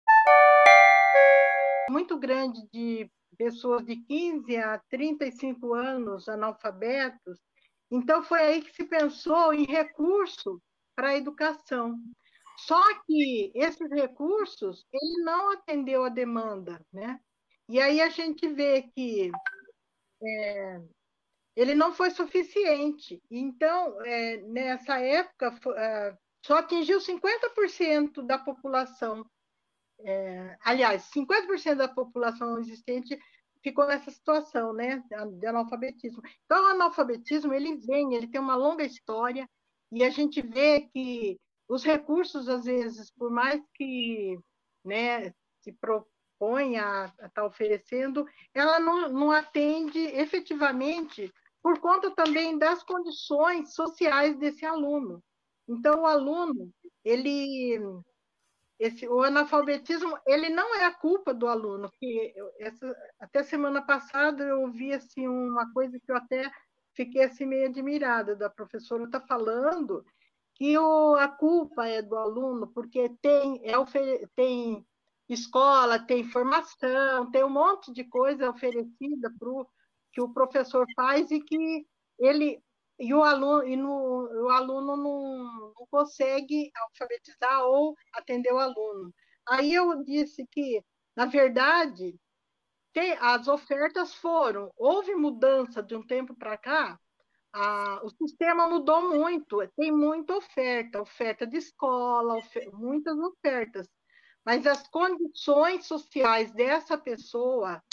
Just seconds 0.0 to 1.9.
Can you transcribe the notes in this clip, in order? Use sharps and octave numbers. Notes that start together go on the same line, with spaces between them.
A5
D5 F#5
F5 G5 B6
C#5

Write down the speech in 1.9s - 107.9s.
muito grande de pessoas de 15 a 35 anos analfabetos, então foi aí que se pensou em recurso para a educação. Só que esses recursos, ele não atendeu a demanda, né? E aí a gente vê que é, ele não foi suficiente. Então, é, nessa época, é, só atingiu 50% da população. É, aliás, 50% da população existente ficou nessa situação, né, de analfabetismo. Então, o analfabetismo, ele vem, ele tem uma longa história, e a gente vê que os recursos, às vezes, por mais que, né, se propõe a estar tá oferecendo, ela não, não atende efetivamente por conta também das condições sociais desse aluno. Então, o aluno, ele, esse, o analfabetismo, ele não é a culpa do aluno. Que essa, até semana passada eu ouvi assim uma coisa que eu até fiquei assim meio admirada da professora está falando que o, a culpa é do aluno porque tem é tem escola, tem formação, tem um monte de coisa oferecida pro que o professor faz e que ele e o aluno, e no, o aluno não, não consegue alfabetizar ou atender o aluno. Aí eu disse que, na verdade, tem, as ofertas foram, houve mudança de um tempo para cá, a, o sistema mudou muito, tem muita oferta, oferta de escola, muitas ofertas, mas as condições sociais dessa pessoa,